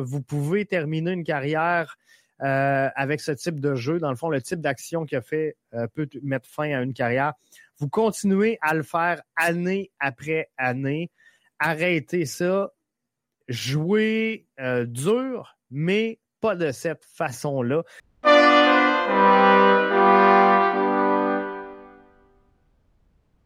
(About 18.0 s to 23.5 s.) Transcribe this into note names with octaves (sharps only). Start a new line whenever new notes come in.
B3 D4 F4 D5
C5
G3 C4 D#4 G4 B4
G3 B3 F4 G4
G3 B3 D4 G4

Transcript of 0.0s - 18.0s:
Vous pouvez terminer une carrière euh, avec ce type de jeu. Dans le fond, le type d'action qu'il a fait peut mettre fin à une carrière. Vous continuez à le faire année après année. Arrêtez ça. Jouez euh, dur, mais pas de cette façon-là.